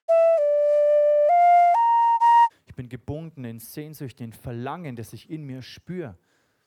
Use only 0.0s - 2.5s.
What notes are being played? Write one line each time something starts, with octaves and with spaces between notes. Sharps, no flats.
E5
D5
F5
A#5
A#5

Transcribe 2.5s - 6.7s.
ich bin gebunden in Sehnsüchten, in Verlangen, das ich in mir spüre.